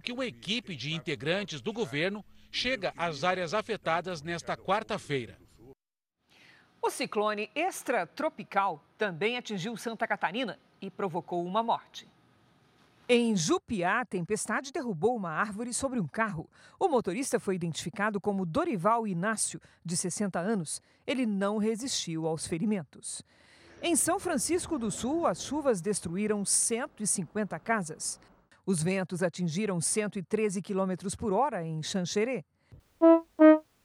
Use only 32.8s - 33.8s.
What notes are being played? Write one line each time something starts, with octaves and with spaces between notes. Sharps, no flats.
E4
D#4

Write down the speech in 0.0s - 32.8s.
que uma equipe de integrantes do governo chega às áreas afetadas nesta quarta-feira. O ciclone extratropical também atingiu Santa Catarina e provocou uma morte. Em Jupiá, a tempestade derrubou uma árvore sobre um carro. O motorista foi identificado como Dorival Inácio, de 60 anos. Ele não resistiu aos ferimentos. Em São Francisco do Sul, as chuvas destruíram 150 casas. Os ventos atingiram 113 quilômetros por hora em Xanxerê.